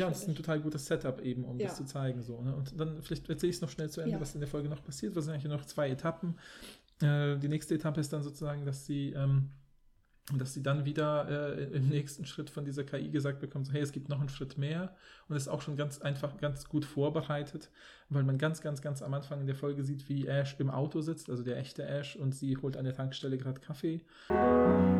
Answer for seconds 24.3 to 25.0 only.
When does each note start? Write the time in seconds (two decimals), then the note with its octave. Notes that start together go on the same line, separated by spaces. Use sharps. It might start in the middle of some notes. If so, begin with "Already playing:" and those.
Already playing: E2 G#3 F#4
24.42 B3
24.65 F#2